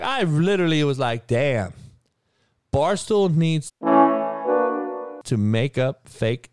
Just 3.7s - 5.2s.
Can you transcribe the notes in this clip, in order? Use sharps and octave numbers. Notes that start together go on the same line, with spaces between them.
E3 A3 C#4
A#3 D4 F#4 B4